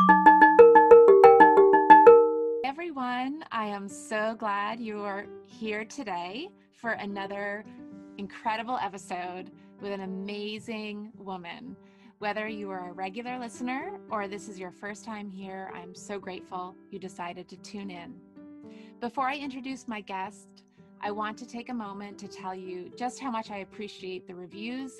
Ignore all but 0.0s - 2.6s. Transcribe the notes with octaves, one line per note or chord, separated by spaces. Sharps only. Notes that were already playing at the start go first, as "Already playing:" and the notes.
Already playing: D6
D#4
D#4
D#4
A#4
D#4
A#4
G4
A#4 G5
D#4
G4
D#4
D#4
A#4